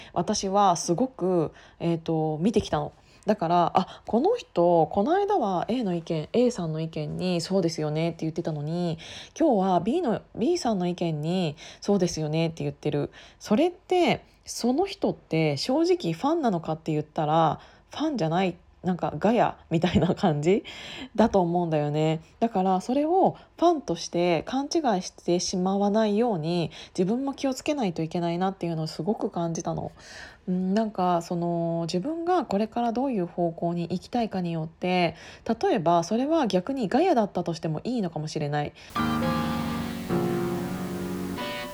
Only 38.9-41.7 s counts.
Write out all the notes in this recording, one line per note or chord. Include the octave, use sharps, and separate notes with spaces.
D#2 G#2 A#3 G5 G#5 D6 F6
F#2 E3 C5 G#5
A#2 C#3 F3 B3 F4
B3 F#4 D5 B5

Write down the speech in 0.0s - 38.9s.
私はすごく、えー、と見てきたの。だからあこの人この間は A の意見 A さんの意見に「そうですよね」って言ってたのに 今日は B の B さんの意見に「そうですよね」って言ってる。それってその人って正直ファンなのかって言ったらファンじゃないなんかガヤみたいな感じだと思うんだよねだからそれをファンとして勘違いしてしまわないように自分も気をつけないといけないなっていうのをすごく感じたの。なんかその自分がこれからどういう方向に行きたいかによって例えばそれは逆にガヤだったとしてもいいのかもしれない